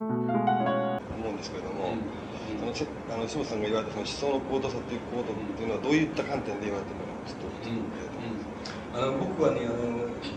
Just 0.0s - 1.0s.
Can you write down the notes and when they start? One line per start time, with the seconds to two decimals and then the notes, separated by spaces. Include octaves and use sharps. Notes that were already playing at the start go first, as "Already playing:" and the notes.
Already playing: A3
0.09 B2
0.29 F5
0.34 G#3
0.47 F#5
0.60 C#4
0.66 C#5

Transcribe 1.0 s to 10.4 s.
思うんですけれども。そのあの石本さんが言われたその思想の高度さという高度っていうのはどういった観点で言われてるのかちょっとあの僕はねあの